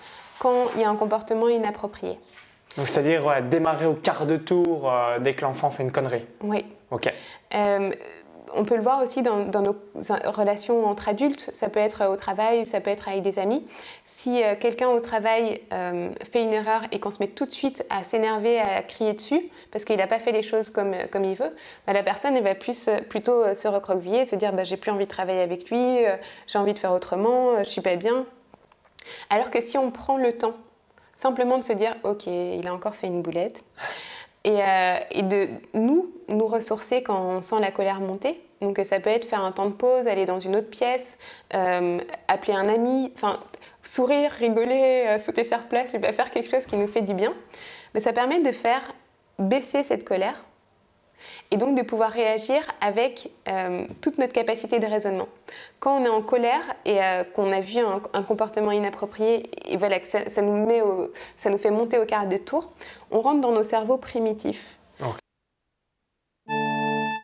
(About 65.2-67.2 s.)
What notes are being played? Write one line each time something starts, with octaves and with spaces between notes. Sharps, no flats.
D3 A3 A5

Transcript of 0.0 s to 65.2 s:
quand il y a un comportement inapproprié c'est-à-dire démarrer au quart de tour euh, dès que l'enfant fait une connerie. Oui. Ok. Euh, on peut le voir aussi dans, nos relations entre adultes, ça peut être au travail, ça peut être avec des amis. Si euh, quelqu'un au travail fait une erreur et qu'on se met tout de suite à s'énerver, à crier dessus, parce qu'il n'a pas fait les choses comme, comme il veut, bah, la personne va plus, plutôt se recroqueviller, se dire bah, j'ai plus envie de travailler avec lui, j'ai envie de faire autrement, je suis pas bien. Alors que si on prend le temps Simplement de se dire, ok, il a encore fait une boulette. Et, euh, de nous, nous ressourcer quand on sent la colère monter. Donc ça peut être faire un temps de pause, aller dans une autre pièce, euh, appeler un ami, enfin sourire, rigoler, euh, sauter sur place, et faire quelque chose qui nous fait du bien. Mais ça permet de faire baisser cette colère et donc de pouvoir réagir avec euh, toute notre capacité de raisonnement. Quand on est en colère et euh, qu'on a vu un, comportement inapproprié et voilà, que ça, nous met ça nous fait monter au quart de tour, on rentre dans nos cerveaux primitifs.